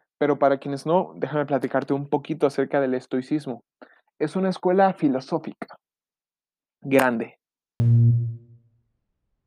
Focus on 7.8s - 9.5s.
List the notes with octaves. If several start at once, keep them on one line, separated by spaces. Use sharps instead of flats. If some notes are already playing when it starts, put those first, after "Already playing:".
Already playing: A#2